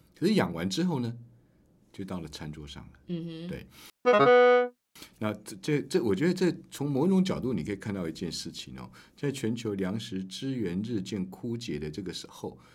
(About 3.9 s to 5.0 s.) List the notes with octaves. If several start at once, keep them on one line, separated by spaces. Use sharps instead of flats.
B3
G#3
C#3
B3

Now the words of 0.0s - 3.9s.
可是养完之后呢，就到了餐桌上了。嗯哼，对。